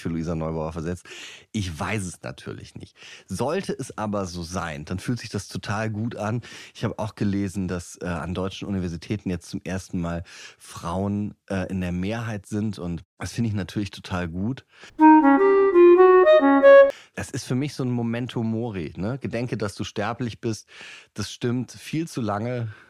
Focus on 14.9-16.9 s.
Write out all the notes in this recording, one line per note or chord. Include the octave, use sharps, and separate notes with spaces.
D#4
C#4
G4
F4
F#4
D#5
C#4
C#5